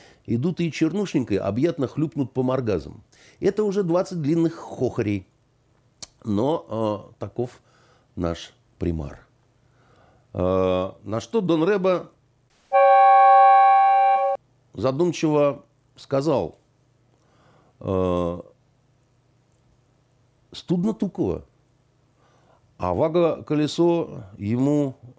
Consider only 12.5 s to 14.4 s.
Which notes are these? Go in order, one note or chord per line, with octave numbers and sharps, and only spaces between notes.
C#5 G5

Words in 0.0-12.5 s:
идут и чернушненькой объятно хлюпнут по моргазам. Это уже 20 длинных хохарей. Но э, таков наш примар. Э, на что Дон Рэба